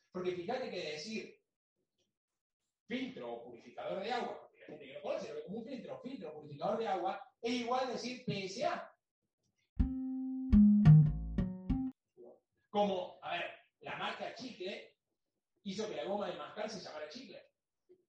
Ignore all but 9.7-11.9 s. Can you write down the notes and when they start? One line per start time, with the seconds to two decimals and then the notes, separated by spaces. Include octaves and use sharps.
9.80 C4
10.52 G#3
10.85 D#3
11.06 A1
11.38 F#3
11.70 C4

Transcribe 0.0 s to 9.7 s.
Porque fíjate que decir filtro o purificador de agua, ve como un filtro, filtro purificador de agua, es igual decir PSA.